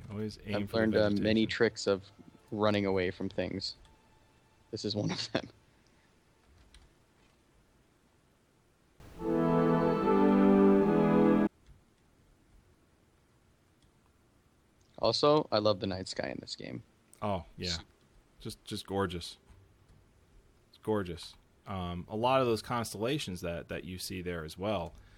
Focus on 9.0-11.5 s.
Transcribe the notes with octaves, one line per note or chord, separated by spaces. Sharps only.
E3 G#3 B3 A4
G3 B3 D4
E3 G#3 B3 D4 G#4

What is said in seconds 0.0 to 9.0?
Always aim I've learned uh, many tricks of running away from things. This is one of them.